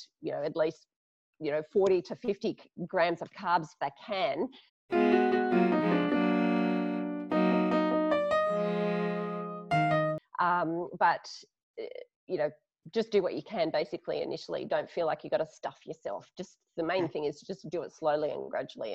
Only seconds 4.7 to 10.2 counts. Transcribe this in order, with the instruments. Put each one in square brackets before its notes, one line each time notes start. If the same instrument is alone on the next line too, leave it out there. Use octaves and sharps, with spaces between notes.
[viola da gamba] G#3 B3 [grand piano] F4
[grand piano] F#4
F#4
[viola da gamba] F#3 A#3 [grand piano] F4
[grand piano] D#4
[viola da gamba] F3 G#3
[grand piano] D4
[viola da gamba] F#3 A#3 [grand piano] D4
[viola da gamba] F#3 A#3 [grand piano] D#4
[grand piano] D#4
D#4
D#4
D5
D#5
[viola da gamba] F3 G#3
[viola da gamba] D#3 [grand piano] F5
[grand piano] D#5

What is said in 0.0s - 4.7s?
you know, at least, you know, 40 to 50 grams of carbs if they can.